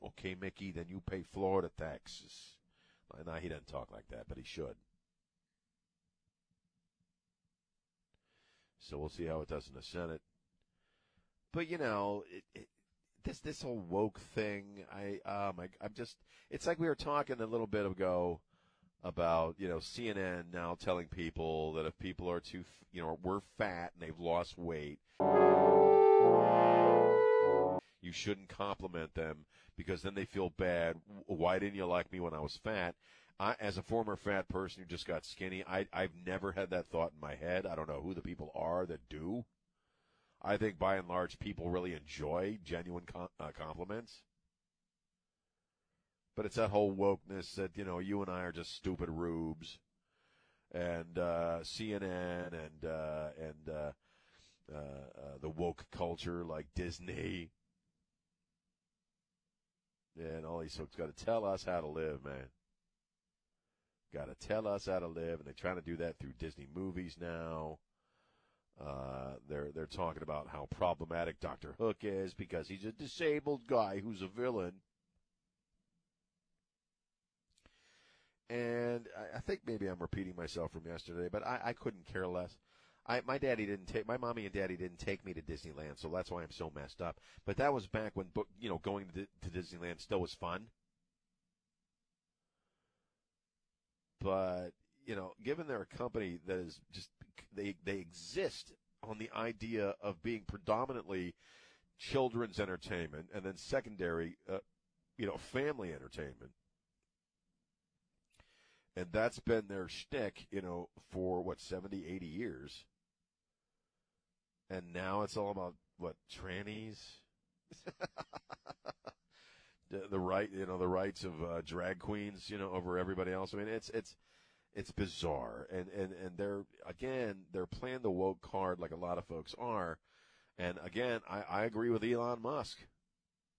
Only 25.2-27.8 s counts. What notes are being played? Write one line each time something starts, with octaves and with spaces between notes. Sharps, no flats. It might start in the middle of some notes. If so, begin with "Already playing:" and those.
Already playing: F#2 D3 G3
F#4 G#4
G4 A4
A#2 F3 G#3
A4 B4
F#2 D3 F#3